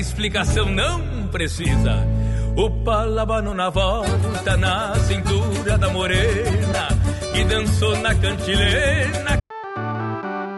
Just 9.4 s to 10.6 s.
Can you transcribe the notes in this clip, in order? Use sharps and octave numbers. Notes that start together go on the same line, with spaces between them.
A4
G4
A2 D4 F#4
F#4
E4 G4
G3 D4 F#4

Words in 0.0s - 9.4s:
explicação não precisa. O palabano na volta, na cintura da morena Que dançou na cantilena